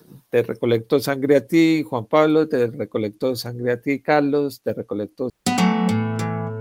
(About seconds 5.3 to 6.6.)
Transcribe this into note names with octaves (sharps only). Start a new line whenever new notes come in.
B3
E3 F#3 A3
A2
E3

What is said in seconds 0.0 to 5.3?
te recolecto sangre a ti, Juan Pablo, te recolecto sangre a ti, Carlos, te recolecto